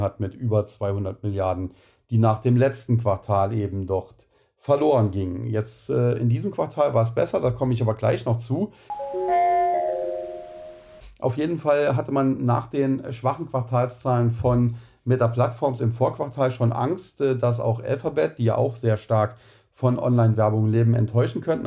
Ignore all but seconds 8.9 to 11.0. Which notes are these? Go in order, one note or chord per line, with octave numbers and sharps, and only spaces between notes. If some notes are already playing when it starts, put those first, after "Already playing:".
Already playing: G#5
C#5
F#4
A#4 F5
F#4
C#5
F4 D#5
C5
F4